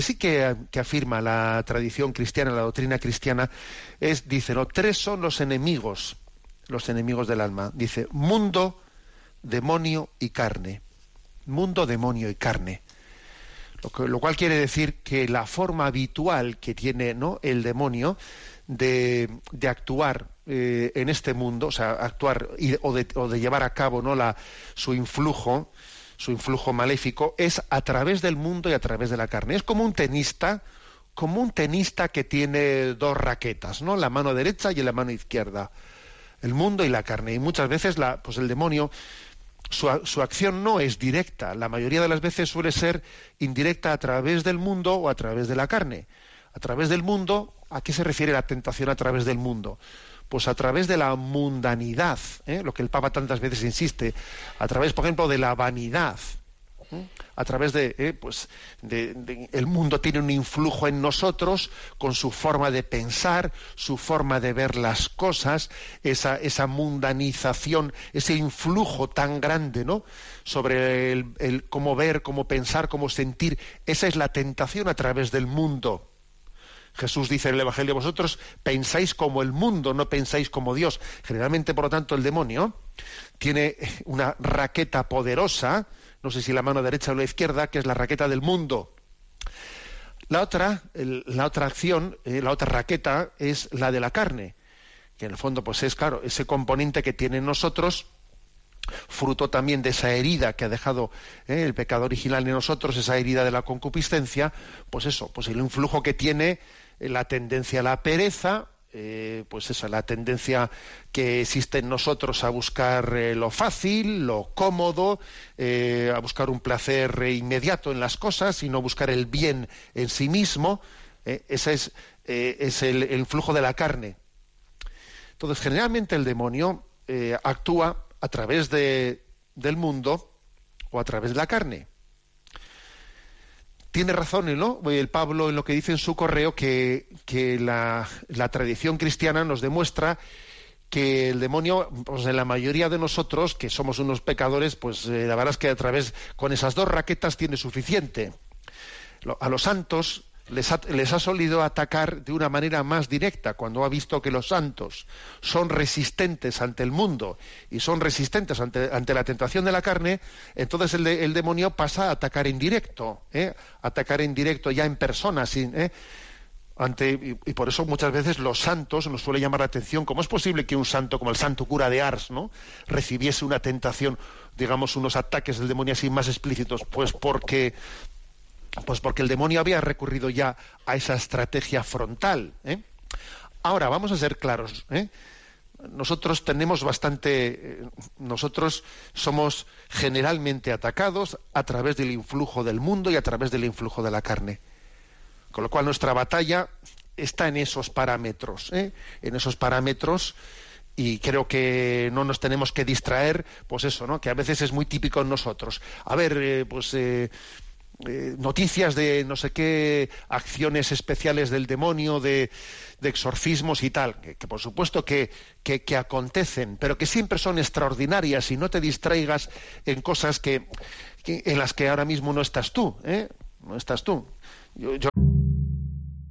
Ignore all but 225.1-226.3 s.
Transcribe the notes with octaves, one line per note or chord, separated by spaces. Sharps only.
D2 C#3 E3 G3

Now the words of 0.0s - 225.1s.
sí que, afirma la tradición cristiana, la doctrina cristiana, es, dice, no, tres son los enemigos, los enemigos del alma. Dice, mundo, demonio y carne. Mundo, demonio y carne. Lo, cual quiere decir que la forma habitual que tiene ¿no? el demonio de, actuar eh, en este mundo, o sea, actuar o, de, llevar a cabo ¿no? la, su influjo, su influjo maléfico, es a través del mundo y a través de la carne. Es como un tenista, como un tenista que tiene dos raquetas, ¿no? La mano derecha y la mano izquierda. El mundo y la carne. Y muchas veces la, pues el demonio su, acción no es directa, la mayoría de las veces suele ser indirecta a través del mundo o a través de la carne. A través del mundo, ¿a qué se refiere la tentación a través del mundo? Pues a través de la mundanidad, ¿eh? lo que el Papa tantas veces insiste, a través, por ejemplo, de la vanidad, a través de, eh, pues, el mundo tiene un influjo en nosotros con su forma de pensar, su forma de ver las cosas, esa, esa mundanización, ese influjo tan grande, ¿no? Sobre el, cómo ver, cómo pensar, cómo sentir. Esa es la tentación a través del mundo. Jesús dice en el Evangelio, vosotros pensáis como el mundo, no pensáis como Dios. Generalmente, por lo tanto, el demonio tiene una raqueta poderosa no sé si la mano derecha o la izquierda, que es la raqueta del mundo. La otra, la otra acción, eh, la otra raqueta es la de la carne, que en el fondo pues es claro, ese componente que tiene en nosotros, fruto también de esa herida que ha dejado eh, el pecado original en nosotros, esa herida de la concupiscencia, pues eso, pues el influjo que tiene eh, la tendencia a la pereza, eh, pues esa la tendencia que existe en nosotros a buscar eh, lo fácil, lo cómodo, eh, a buscar un placer inmediato en las cosas y no buscar el bien en sí mismo. ese es, es el, el, flujo de la carne. Entonces, generalmente el demonio actúa a través de, del mundo o a través de la carne tiene razón ¿no? el Pablo en lo que dice en su correo que, la, tradición cristiana nos demuestra que el demonio, pues en la mayoría de nosotros, que somos unos pecadores, pues eh, la verdad es que a través, con esas dos raquetas tiene suficiente. A los santos les ha, solido atacar de una manera más directa cuando ha visto que los santos son resistentes ante el mundo y son resistentes ante, la tentación de la carne, entonces el, demonio pasa a atacar en directo, ¿eh? atacar en directo ya en persona, sin, ¿eh? Ante, y, por eso muchas veces los santos nos suele llamar la atención cómo es posible que un santo como el santo cura de Ars no recibiese una tentación digamos unos ataques del demonio así más explícitos pues porque pues porque el demonio había recurrido ya a esa estrategia frontal. ¿eh? Ahora, vamos a ser claros. ¿eh? Nosotros tenemos bastante. Eh, nosotros somos generalmente atacados a través del influjo del mundo y a través del influjo de la carne. Con lo cual, nuestra batalla está en esos parámetros. En esos parámetros y creo que no nos tenemos que distraer, pues eso, ¿no? Que a veces es muy típico en nosotros. A ver, pues eh, noticias de no sé qué acciones especiales del demonio, de, exorcismos y tal, que, por supuesto que, que, acontecen, pero que siempre son extraordinarias y no te distraigas en cosas que, en las que ahora mismo no estás tú, ¿eh? no estás tú. Yo,